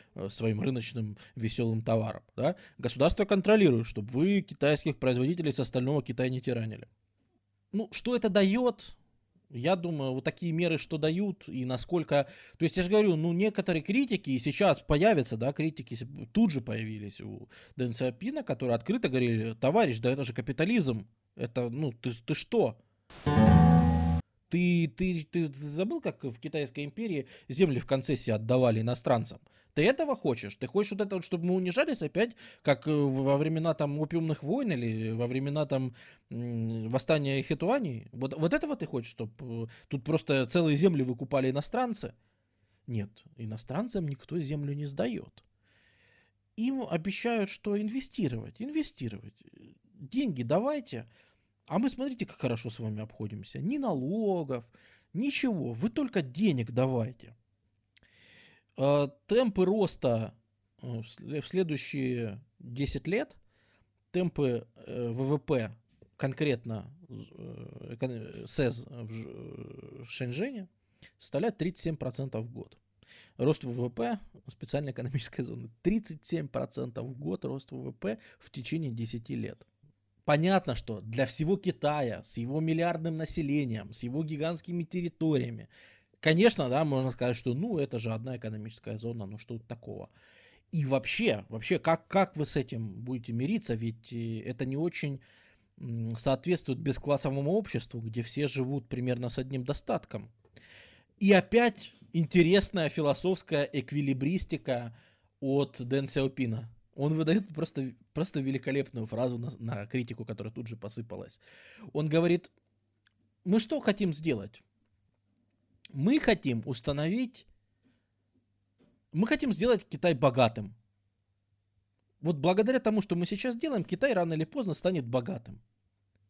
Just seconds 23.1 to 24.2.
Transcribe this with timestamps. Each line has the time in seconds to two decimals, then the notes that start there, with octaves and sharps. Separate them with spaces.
23.26 D3
23.36 A2
23.46 E2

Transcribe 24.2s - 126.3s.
Ты, ты, ты забыл, как в Китайской империи земли в концессии отдавали иностранцам? Ты этого хочешь? Ты хочешь вот это вот, чтобы мы унижались опять, как э, во времена там опиумных войн или во времена там восстания Хитуани? Вот, вот этого ты хочешь, чтобы э, тут просто целые земли выкупали иностранцы? Нет, иностранцам никто землю не сдает. Им обещают, что инвестировать, инвестировать. Деньги давайте, а мы смотрите, как хорошо с вами обходимся. Ни налогов, ничего. Вы только денег давайте. А, темпы роста э, в следующие 10 лет, темпы э, ВВП конкретно э, СЭЗ в Шэньчжэне составляют 37% в год. Рост ВВП, специальная экономическая зона, 37% в год рост ВВП в течение 10 лет. Понятно, что для всего Китая с его миллиардным населением, с его гигантскими территориями, конечно, да, можно сказать, что ну это же одна экономическая зона, ну что тут такого. И вообще, вообще, как, как вы с этим будете мириться, ведь э, это не очень соответствует бесклассовому обществу, где все живут примерно с одним достатком. И опять интересная философская эквилибристика от Дэн Сяопина. Он выдает просто, просто великолепную фразу на, на критику, которая тут же посыпалась. Он говорит, мы что хотим сделать? Мы хотим установить, мы хотим сделать Китай богатым. Вот благодаря тому, что мы сейчас делаем, Китай рано или поздно станет богатым.